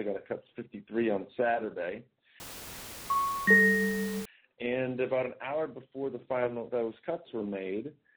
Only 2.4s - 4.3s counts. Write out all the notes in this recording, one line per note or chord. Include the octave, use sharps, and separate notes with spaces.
C#6
G3 A4 A#6